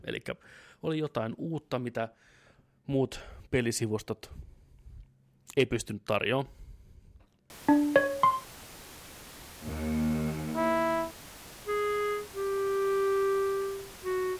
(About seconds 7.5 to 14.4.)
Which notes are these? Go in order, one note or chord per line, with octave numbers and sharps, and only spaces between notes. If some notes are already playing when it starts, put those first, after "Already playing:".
D4
C#5
C6
D#2
E4
G#4
G4
F#4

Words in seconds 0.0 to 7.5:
Eli oli jotain uutta, mitä muut pelisivustot ei pystynyt tarjoamaan.